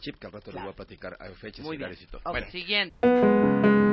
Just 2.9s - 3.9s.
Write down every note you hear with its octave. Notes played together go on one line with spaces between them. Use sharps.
B3
G#3
C#3
G#3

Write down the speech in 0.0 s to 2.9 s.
Chip, que al rato les voy a platicar a fechas Muy y bien. y todo. Ok, Bueno, siguiente.